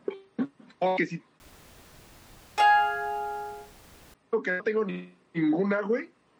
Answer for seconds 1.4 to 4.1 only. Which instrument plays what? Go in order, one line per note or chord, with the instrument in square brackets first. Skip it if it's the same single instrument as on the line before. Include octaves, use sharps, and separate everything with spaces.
[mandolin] G#4 F5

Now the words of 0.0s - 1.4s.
Porque si